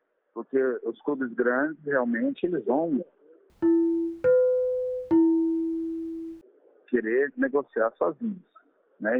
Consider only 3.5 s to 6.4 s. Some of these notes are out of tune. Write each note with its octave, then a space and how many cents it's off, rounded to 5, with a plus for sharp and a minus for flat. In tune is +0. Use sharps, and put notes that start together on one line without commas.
E4 +20
B4 +40
E4 -10